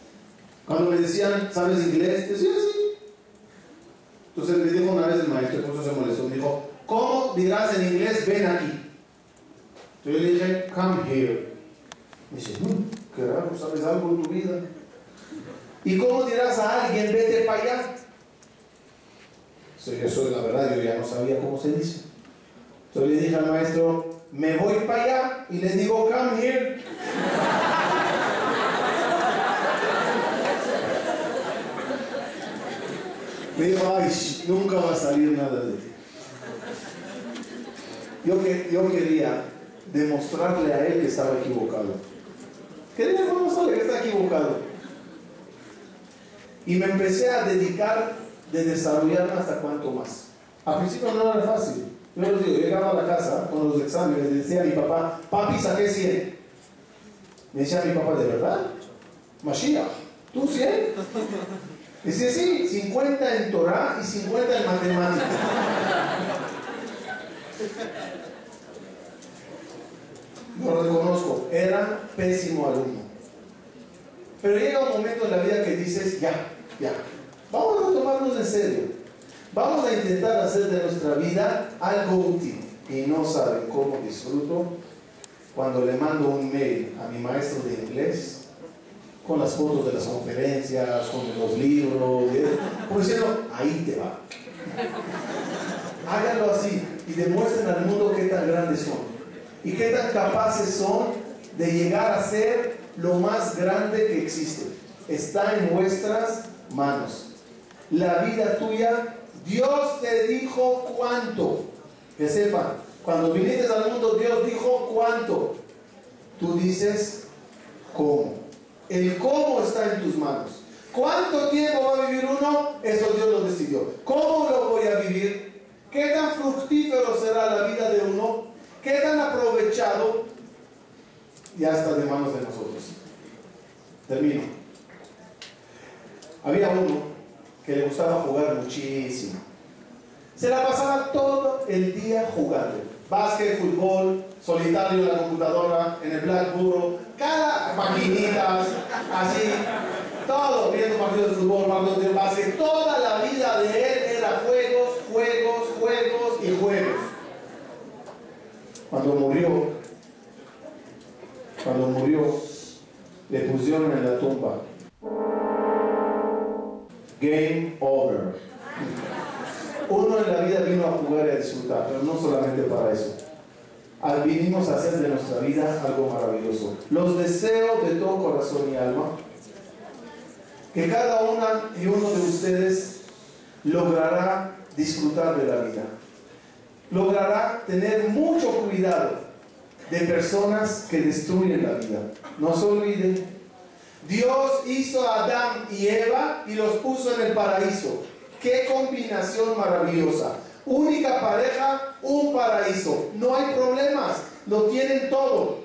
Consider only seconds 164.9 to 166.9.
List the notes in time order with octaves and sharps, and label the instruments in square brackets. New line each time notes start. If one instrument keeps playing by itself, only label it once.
[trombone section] G#3 A3 C4 D4 A4 A#4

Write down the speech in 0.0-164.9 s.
Cuando me decían, ¿sabes inglés? Decía, sí. Entonces me dijo una vez el maestro, por eso se molestó, me dijo, ¿cómo dirás en inglés, ven aquí? Yo le dije, come here. Me dice, mm, qué raro, ¿sabes algo de tu vida? ¿Y cómo dirás a alguien, vete para allá? Sí, eso es la verdad, yo ya no sabía cómo se dice. Entonces le dije al maestro, me voy para allá y le digo, come here. Me dijo, ay, nunca va a salir nada de ti. Yo, que, yo quería demostrarle a él que estaba equivocado. Quería demostrarle que está equivocado. Y me empecé a dedicar de desarrollarme hasta cuanto más. Al principio no era fácil. Yo les digo, llegaba a la casa con los exámenes decía a mi papá, papi, saqué 100. Me decía mi papá, ¿de verdad? Mashiach, ¿tú 100? Dice, sí, 50 en Torah y 50 en matemáticas. Lo reconozco, era pésimo alumno. Pero llega un momento en la vida que dices, ya, ya, vamos a tomarnos en serio. Vamos a intentar hacer de nuestra vida algo útil. Y no saben cómo disfruto cuando le mando un mail a mi maestro de inglés con las fotos de las conferencias, con los libros, como diciendo, ahí te va. Háganlo así y demuestren al mundo qué tan grandes son y qué tan capaces son de llegar a ser lo más grande que existe. Está en vuestras manos. La vida tuya, Dios te dijo cuánto. Que sepan, cuando viniste al mundo, Dios dijo cuánto. Tú dices cómo. El cómo está en tus manos. ¿Cuánto tiempo va a vivir uno? Eso Dios lo decidió. ¿Cómo lo voy a vivir? ¿Qué tan fructífero será la vida de uno? ¿Qué tan aprovechado? Ya está de manos de nosotros. Termino. Había uno que le gustaba jugar muchísimo. Se la pasaba todo el día jugando. Básquet, fútbol, solitario en la computadora, en el Blackboard, cada maquinitas, así, todo, viendo partidos de fútbol, partidos de básquet, toda la vida de él era juegos, juegos, juegos y juegos. Cuando murió, cuando murió, le pusieron en la tumba,